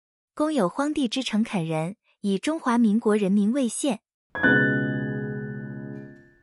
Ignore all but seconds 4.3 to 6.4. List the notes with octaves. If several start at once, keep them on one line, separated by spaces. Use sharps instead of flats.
G#6
C#2 B2 G#3 B3 F#6 A6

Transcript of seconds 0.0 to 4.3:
公有荒地之承垦人，以中华民国人民为限。